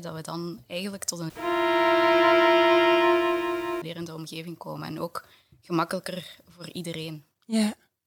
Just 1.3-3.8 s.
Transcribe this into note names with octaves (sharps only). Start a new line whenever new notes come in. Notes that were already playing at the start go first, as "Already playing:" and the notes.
E4 F4 A#4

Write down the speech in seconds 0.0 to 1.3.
dat we dan eigenlijk tot een